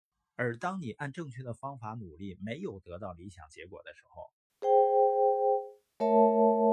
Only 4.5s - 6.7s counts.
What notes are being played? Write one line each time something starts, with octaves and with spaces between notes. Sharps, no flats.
G#4 C5 G5
A3 A#4 C#5 E5 A5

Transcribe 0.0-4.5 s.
而当你按正确的方法努力，没有得到理想结果的时候，